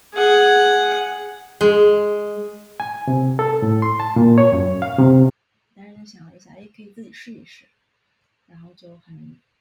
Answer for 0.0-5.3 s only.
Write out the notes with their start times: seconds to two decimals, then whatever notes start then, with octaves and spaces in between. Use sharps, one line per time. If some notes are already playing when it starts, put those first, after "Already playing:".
0.14 G#4 F#5
1.61 G#3
2.80 G#5
3.07 C3
3.39 A4
3.62 A2
3.82 C6
4.00 A5
4.16 A#2
4.38 C#5
4.52 F#2
4.82 F5
4.98 C3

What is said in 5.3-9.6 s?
但是想了一下，哎，可以自己试一试。然后就很